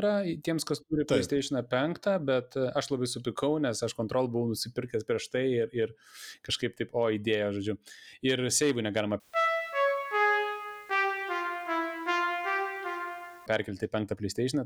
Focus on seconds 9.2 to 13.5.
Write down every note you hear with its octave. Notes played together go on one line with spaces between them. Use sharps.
E5
C#5
G#4
G4
F4
E4
F4
G4
F4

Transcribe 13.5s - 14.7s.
perkelti į penktą PlayStation,